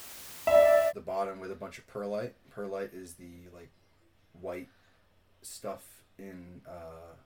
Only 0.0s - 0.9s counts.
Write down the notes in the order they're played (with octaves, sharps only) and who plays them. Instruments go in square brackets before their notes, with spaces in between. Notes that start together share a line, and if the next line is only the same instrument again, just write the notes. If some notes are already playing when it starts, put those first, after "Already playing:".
[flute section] D5 [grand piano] E5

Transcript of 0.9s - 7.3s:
the bottom with a bunch of perlite. Perlite is the like white stuff in uh,